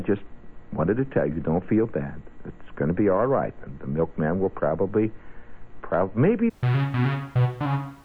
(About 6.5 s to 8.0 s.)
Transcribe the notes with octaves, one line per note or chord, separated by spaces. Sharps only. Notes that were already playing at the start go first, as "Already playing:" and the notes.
B2
C#3
B2
C#3
B2
D3
C#3